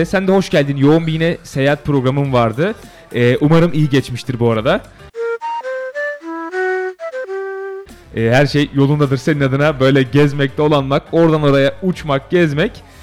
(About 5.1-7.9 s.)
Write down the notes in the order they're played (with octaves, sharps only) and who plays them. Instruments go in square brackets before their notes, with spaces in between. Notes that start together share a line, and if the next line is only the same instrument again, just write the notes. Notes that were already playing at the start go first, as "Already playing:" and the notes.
[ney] A#4
A#5
C5
D5
E4
F#4
E5
C5
G4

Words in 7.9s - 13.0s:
Ee, her şey yolundadır senin adına. Böyle gezmekte olanmak, oradan oraya uçmak, gezmek.